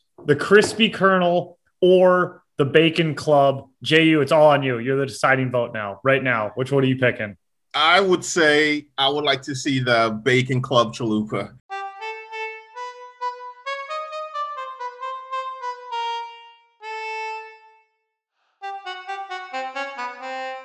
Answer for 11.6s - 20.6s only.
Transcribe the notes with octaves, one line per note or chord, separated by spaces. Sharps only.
G4
A4
A4
B4
B4
C#5
D#5
D#5
D5
C5
B4
C5
C5
B4
A#4
A4
G4
F#4
G4
F#4
C4
C#4
B3
C4